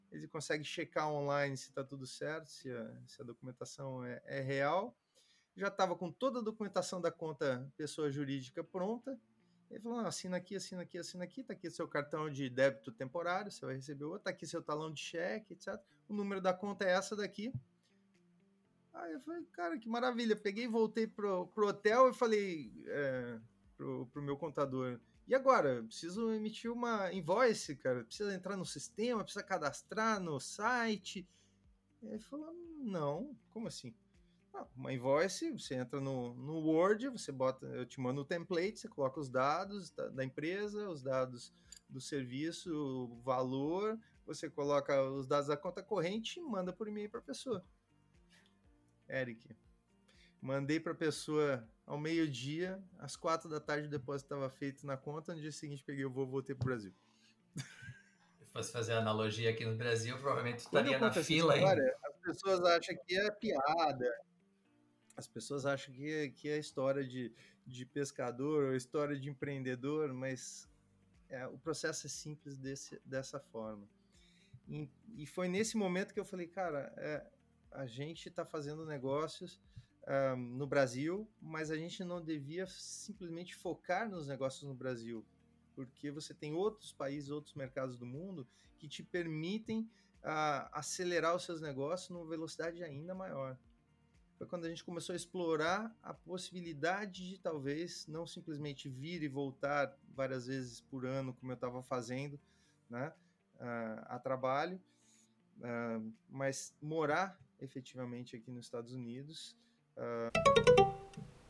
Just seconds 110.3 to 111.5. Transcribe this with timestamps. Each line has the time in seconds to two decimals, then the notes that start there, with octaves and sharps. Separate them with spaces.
110.35 E5
110.46 C#5
110.57 A#4
110.67 B4
110.78 G4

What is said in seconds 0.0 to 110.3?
Ele consegue checar online se está tudo certo, se a, se a documentação é, é real já estava com toda a documentação da conta pessoa jurídica pronta. Ele falou: assina aqui, assina aqui, assina aqui, está aqui seu cartão de débito temporário, você vai receber outro, está aqui seu talão de cheque, etc. O número da conta é essa daqui. Aí eu falei, cara, que maravilha. Peguei, voltei pro, pro hotel e falei é, pro, pro meu contador. E agora? Preciso emitir uma invoice, cara. Precisa entrar no sistema, precisa cadastrar no site. Ele falou: não, como assim? Ah, uma invoice, você entra no, no Word, você bota, eu te mando o template, você coloca os dados da, da empresa, os dados do serviço, o valor, você coloca os dados da conta corrente e manda por e-mail para a pessoa. Eric, mandei para a pessoa ao meio-dia, às quatro da tarde o depósito estava feito na conta, no dia seguinte peguei o voo e voltei para o Brasil. Se fosse fazer analogia aqui no Brasil, provavelmente estaria na fila ainda. As pessoas acham que é piada, as pessoas acham que, é, que é história de, de pescador ou história de empreendedor, mas é, o processo é simples desse, dessa forma. E, e, foi nesse momento que eu falei, cara, é, a gente está fazendo negócios um, no Brasil, mas a gente não devia simplesmente focar nos negócios no Brasil, porque você tem outros países, outros mercados do mundo que te permitem uh, acelerar os seus negócios numa velocidade ainda maior foi quando a gente começou a explorar a possibilidade de talvez não simplesmente vir e voltar várias vezes por ano, como eu estava fazendo, né, a trabalho, mas morar efetivamente aqui nos Estados Unidos